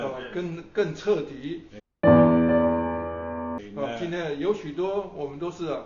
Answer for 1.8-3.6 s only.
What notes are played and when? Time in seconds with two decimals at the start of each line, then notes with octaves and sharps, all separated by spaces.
2.03 E2 E3 D5
2.49 D5